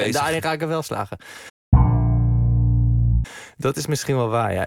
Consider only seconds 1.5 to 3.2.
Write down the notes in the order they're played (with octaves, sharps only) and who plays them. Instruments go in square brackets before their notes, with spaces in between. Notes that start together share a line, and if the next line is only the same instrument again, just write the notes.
[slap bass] A#1 D3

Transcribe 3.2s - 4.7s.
Dat is misschien wel waar, ja.